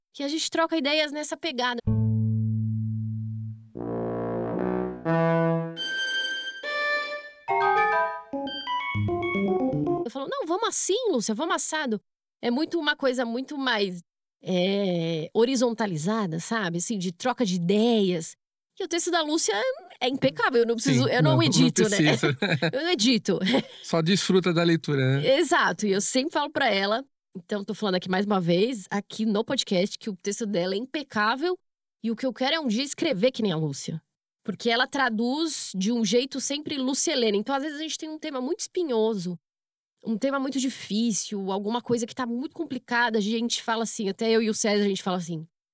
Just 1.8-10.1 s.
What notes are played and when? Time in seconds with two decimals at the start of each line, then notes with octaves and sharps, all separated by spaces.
1.87 A2 A3
3.76 A#1
4.54 B1
5.05 E3
5.78 G6
6.64 D5
7.48 G4 F5 G5 A#5
7.61 G5 G#5 D#6 G6
7.76 A4 G#5 D#6 A6 D7
7.92 E5 B5 G6
8.33 C#4
8.47 G6
8.67 B5
8.80 C#6
8.95 G#2
9.08 F4
9.23 C#6
9.35 G3
9.48 F#4
9.60 C4
9.73 D3
9.87 F4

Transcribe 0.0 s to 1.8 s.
Que a gente troca ideias nessa pegada.